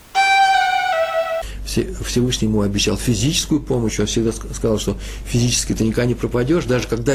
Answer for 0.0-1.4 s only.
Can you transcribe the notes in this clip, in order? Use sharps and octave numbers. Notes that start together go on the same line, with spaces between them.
G5
F#5
E5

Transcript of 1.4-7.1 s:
Всевышний ему обещал физическую помощь, он всегда сказал, что физически ты никогда не пропадешь, даже когда